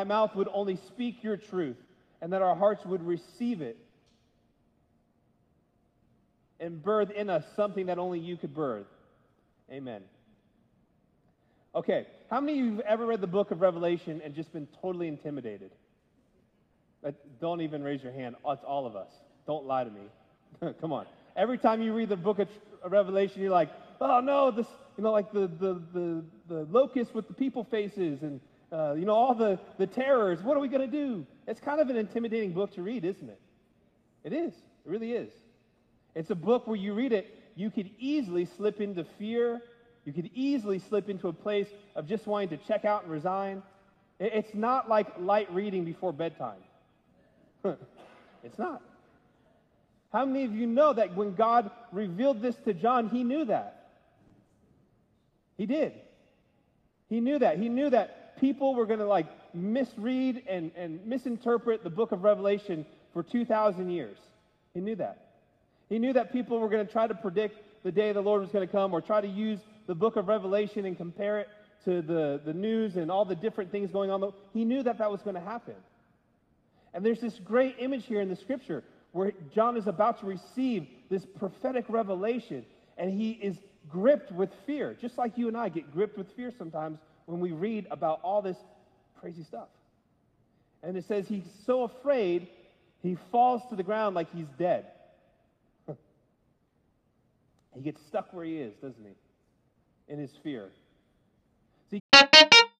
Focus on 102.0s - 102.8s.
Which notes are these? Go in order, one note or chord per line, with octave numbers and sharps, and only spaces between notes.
C#4
D#4
A#4